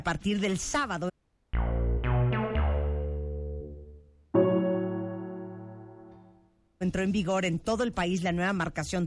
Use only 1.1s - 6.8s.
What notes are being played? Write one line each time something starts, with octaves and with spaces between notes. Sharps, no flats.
A#1
B2
A3
D2
A2 F#3 C#5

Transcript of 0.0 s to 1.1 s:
a partir del sábado